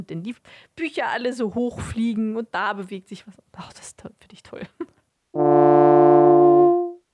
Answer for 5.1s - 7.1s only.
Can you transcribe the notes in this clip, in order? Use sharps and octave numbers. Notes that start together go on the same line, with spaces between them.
D3 F4